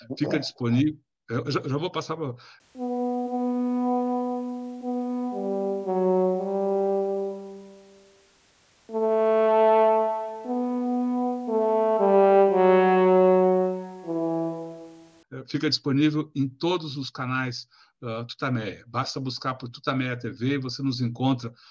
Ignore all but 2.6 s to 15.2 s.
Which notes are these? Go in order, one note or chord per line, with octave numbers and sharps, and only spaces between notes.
B3
B3
B3
G3
F#3
G3
A3
B3
A3
G3
F#3
E3